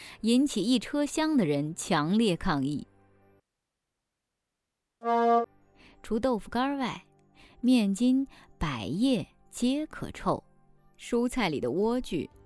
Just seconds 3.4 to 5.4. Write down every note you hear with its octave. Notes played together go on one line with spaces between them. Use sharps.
A#3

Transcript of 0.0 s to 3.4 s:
引起一车厢的人强烈抗议。